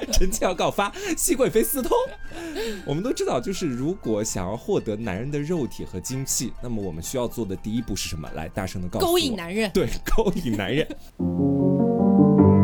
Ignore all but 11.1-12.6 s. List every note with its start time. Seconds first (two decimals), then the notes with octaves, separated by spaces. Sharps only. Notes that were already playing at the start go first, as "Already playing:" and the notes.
11.19 F2
11.38 C#3
11.59 F#3
11.79 A#3
11.99 G3
12.18 D3
12.38 G2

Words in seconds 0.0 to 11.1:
臣妾要告发熹贵妃私通。我们都知道，就是如果想要获得男人的肉体和精气，那么我们需要做的第一步是什么？来，大声的告诉我。勾引男人。对，勾引男人。